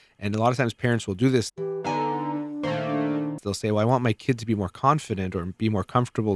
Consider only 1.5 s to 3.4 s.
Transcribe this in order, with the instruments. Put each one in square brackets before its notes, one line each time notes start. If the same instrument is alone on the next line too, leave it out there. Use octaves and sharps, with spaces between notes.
[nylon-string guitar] E3 [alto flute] G4
[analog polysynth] D3 [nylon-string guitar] B3 D#4 G#5 [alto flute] A#5
[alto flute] D4
[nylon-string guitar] A#2 D#3 C5 [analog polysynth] A3 A#3
[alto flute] D4